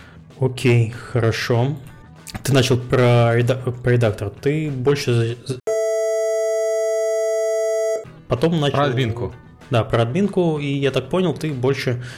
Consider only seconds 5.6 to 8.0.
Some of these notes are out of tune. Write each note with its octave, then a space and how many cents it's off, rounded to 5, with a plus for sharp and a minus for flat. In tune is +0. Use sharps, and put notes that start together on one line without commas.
A4 +0 E5 +0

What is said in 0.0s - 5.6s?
Окей, хорошо. Ты начал про, редактор. Ты больше